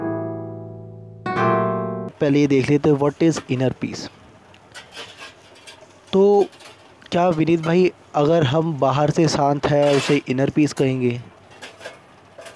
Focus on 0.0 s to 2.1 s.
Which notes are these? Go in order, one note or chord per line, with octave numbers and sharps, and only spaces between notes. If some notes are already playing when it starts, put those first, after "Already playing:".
Already playing: A2 E3 G3 F#4 G#4
F#4
A#2 F#3 A3 F4 G4